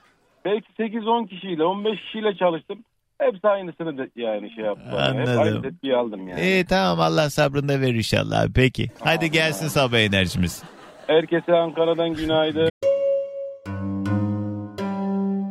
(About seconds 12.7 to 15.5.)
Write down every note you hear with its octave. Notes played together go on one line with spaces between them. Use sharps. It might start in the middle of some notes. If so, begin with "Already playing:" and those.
C#5
G2
G#2
G3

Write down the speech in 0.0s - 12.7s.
belki 8-10 kişiyle 15 kişiyle çalıştım. Hepsi aynısını da yani şey yaptı. bana. Hep Anladım. aynı tepkiyi aldım yani. İyi tamam Allah sabrını da verir inşallah. Peki. Hadi gelsin sabah enerjimiz. Herkese Ankara'dan günaydın.